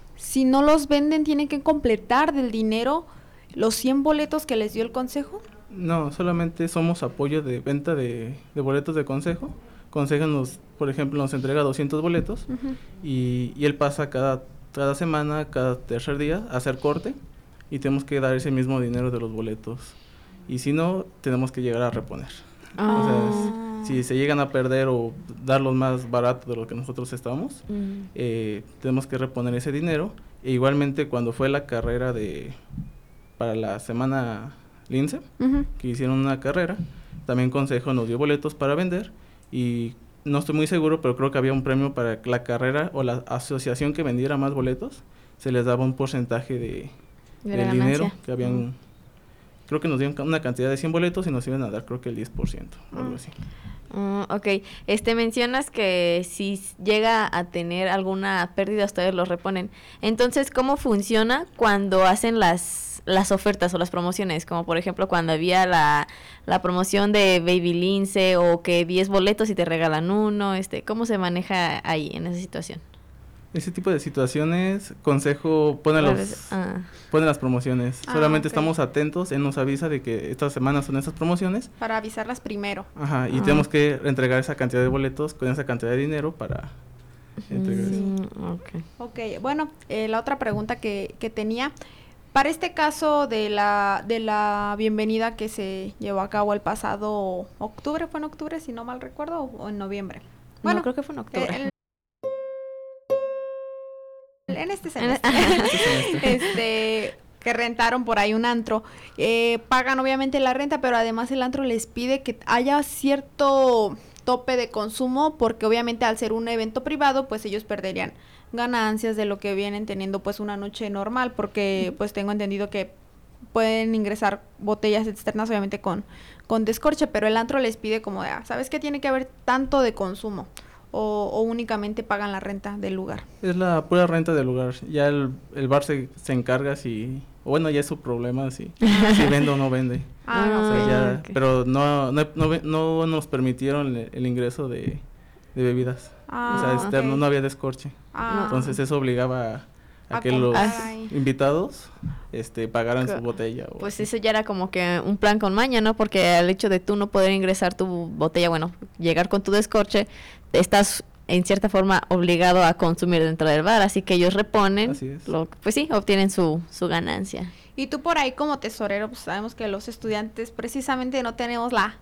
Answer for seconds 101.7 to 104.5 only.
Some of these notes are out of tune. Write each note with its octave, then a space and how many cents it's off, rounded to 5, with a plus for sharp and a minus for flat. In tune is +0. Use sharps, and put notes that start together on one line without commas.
C5 +30
C5 +40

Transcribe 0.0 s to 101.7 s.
Si no los venden, tienen que completar del dinero los 100 boletos que les dio el consejo. No, solamente somos apoyo de venta de, de boletos de consejo. Consejo nos, por ejemplo, nos entrega 200 boletos y, y él pasa cada, cada semana, cada tercer día a hacer corte y tenemos que dar ese mismo dinero de los boletos. Y si no, tenemos que llegar a reponer. Ah. O sea, es- si se llegan a perder o darlos más barato de lo que nosotros estábamos, Mm. eh, tenemos que reponer ese dinero. E igualmente cuando fue la carrera de para la semana Lince, que hicieron una carrera, también Consejo nos dio boletos para vender y no estoy muy seguro, pero creo que había un premio para la carrera o la asociación que vendiera más boletos, se les daba un porcentaje de, De del dinero que habían creo que nos dieron una cantidad de 100 boletos y nos iban a dar creo que el 10% o algo así. Mm, ok, este mencionas que si llega a tener alguna pérdida ustedes lo reponen. Entonces, ¿cómo funciona cuando hacen las, las ofertas o las promociones? Como por ejemplo cuando había la, la promoción de Baby Lince o que 10 boletos y te regalan uno, este, ¿cómo se maneja ahí en esa situación? Ese tipo de situaciones, Consejo pone, ¿Cuál los? Ah, pone las promociones. Ah, Solamente estamos atentos, él nos avisa de que estas semanas son esas promociones. Para avisarlas primero. Ajá, y Ah. tenemos que entregar esa cantidad de boletos con esa cantidad de dinero para entregar eso. mm, ok. Ok, bueno, eh, la otra pregunta que, que tenía, para este caso de la, de la bienvenida que se llevó a cabo el pasado octubre, ¿fue en octubre si no mal recuerdo o en noviembre? Bueno, creo que fue en octubre.